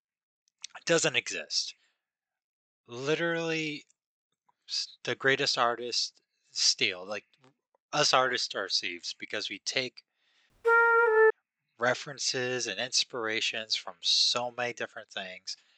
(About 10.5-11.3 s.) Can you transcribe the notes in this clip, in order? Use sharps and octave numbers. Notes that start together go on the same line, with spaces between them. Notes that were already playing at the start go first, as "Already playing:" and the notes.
A#4
A4